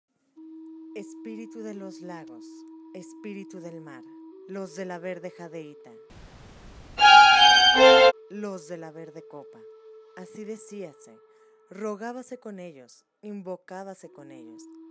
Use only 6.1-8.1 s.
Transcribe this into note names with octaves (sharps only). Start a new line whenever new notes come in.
G5 G#5 F6
F#5 G6
C4 A4 C5 F5